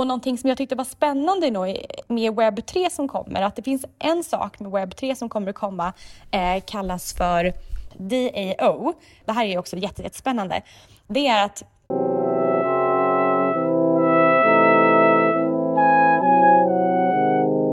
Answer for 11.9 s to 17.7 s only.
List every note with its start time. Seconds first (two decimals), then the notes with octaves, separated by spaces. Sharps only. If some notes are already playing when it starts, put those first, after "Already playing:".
Already playing: E2 C3 F#3 C4
12.17 E5
12.63 F#2 C#3 F#3 C4
13.52 C3 E3 C4 E4
13.97 E5
14.41 C3 E3 A3 D#4
15.31 A2 E3 C4 E4
15.75 G#5
16.20 C3 F#3 C4 E4 G#5
16.65 F#5
17.09 C3 D#3 G#3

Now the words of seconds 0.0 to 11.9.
Och någonting som jag tyckte var spännande med webb 3 som kommer, att det finns en sak med webb 3 som kommer att komma, eh, kallas för DAO. Det här är också jättespännande. Det är att,